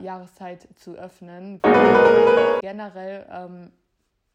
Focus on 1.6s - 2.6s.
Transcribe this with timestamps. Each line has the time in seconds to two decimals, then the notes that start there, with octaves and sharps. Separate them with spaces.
1.64 B1 A#2 G#3 D#4 F#4 C#5
1.74 B4
1.79 G#4
1.85 A#4
1.95 B4
2.05 A#4
2.16 G#4
2.27 B4
2.37 C#5